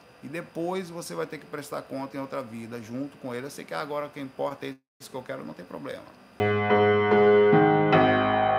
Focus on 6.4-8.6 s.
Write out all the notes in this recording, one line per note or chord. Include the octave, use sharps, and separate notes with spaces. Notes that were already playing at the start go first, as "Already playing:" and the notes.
Already playing: G#2
G#2
G#3
D#3
G#1